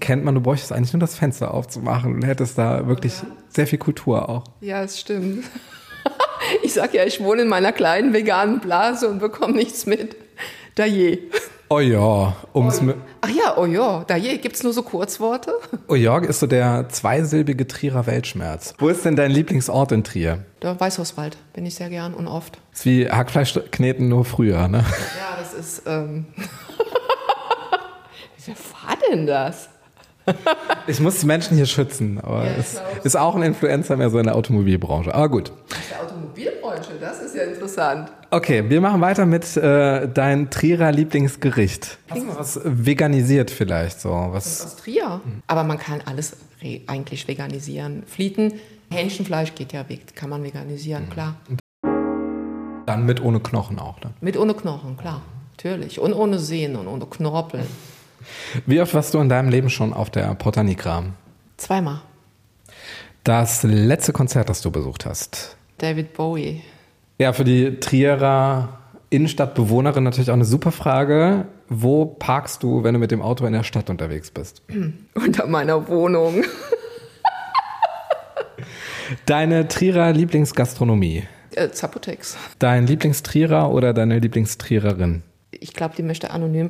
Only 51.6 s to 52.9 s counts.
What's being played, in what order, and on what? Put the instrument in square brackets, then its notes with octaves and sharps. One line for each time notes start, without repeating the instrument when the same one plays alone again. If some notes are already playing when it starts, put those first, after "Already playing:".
[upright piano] D#2 D#3 A#3 C#4 G#4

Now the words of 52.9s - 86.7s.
dann mit ohne Knochen auch. Ne? Mit ohne Knochen, klar. Natürlich. Und ohne Sehnen und ohne Knorpel. Wie oft warst du in deinem Leben schon auf der Porta Nigra? Zweimal. Das letzte Konzert, das du besucht hast. David Bowie. Ja, für die Trierer Innenstadtbewohnerin natürlich auch eine super Frage. Wo parkst du, wenn du mit dem Auto in der Stadt unterwegs bist? Unter meiner Wohnung. Deine Trierer Lieblingsgastronomie? Äh, Zapotex. Dein Lieblingstrierer oder deine Lieblingstriererin? Ich glaube, die möchte anonym